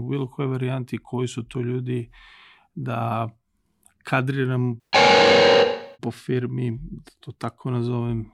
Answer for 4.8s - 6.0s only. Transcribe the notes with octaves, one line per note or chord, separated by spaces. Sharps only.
A#4 B4 C#5 G5 G#5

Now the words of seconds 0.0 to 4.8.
u bilo koje varijanti koji su to ljudi da kadriramo